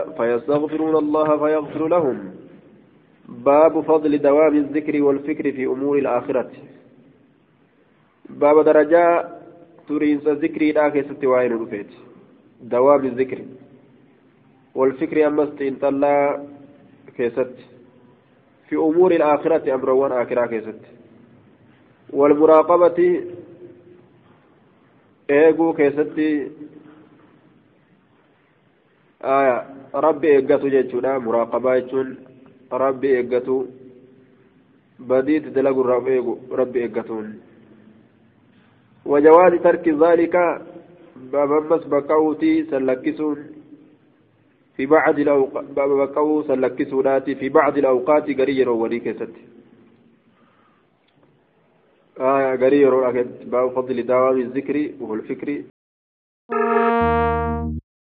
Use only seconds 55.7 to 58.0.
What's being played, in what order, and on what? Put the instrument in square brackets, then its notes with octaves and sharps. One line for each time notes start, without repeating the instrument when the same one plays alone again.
[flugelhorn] A#3 [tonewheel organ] G#4 A4
[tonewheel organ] D#2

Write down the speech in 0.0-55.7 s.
فيستغفرون الله فيغفر لهم. باب فضل دوام الذكر والفكر في أمور الآخرة. باب درجة ترينس ذكري لا كيست وعين دوام الذكر. والفكر أمست إن طلع كيست في أمور الآخرة أمروان آخرة كيست والمراقبة eeguu keessatti rabbi eeggatu jechuudha muraaqabaa jechuun rabbi eeggatu badiitti dalagurraaf eegu rabbi eeggatuun وجواز ترك ذلك بمس بقوتي سلكسون في بعض الأوقات بقو سلكسوناتي في بعض الأوقات قرير ولي كست آية قرير باب فضل دوام الذكر وهو الفكر